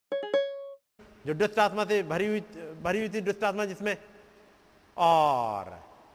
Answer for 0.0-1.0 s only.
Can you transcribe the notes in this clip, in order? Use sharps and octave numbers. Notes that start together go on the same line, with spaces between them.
C#5
G#4
C#5